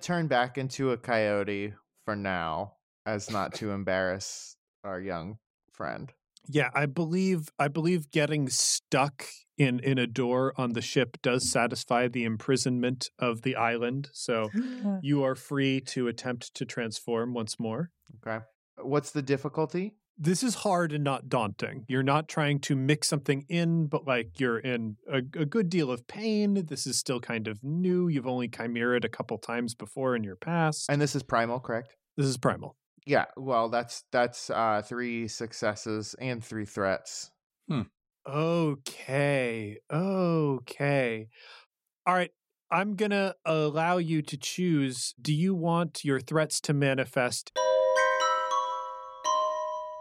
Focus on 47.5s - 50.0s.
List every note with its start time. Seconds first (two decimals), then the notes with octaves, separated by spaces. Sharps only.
47.56 C5 D#5 B5
47.96 C6 G6 A#6 B6 C#7
48.20 B5 E6
48.51 C#6
49.24 D#5 B5 C6